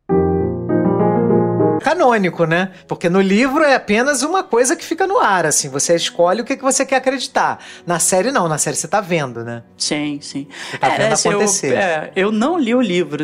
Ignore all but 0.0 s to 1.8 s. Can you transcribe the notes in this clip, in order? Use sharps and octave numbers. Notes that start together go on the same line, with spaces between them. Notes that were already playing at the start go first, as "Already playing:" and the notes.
F2 D#3 G4
A#2 F3
A#2 F3 D#4
G3
A#2 F3 G#3
A#3
A#2 F3 G#3
D#3 G#3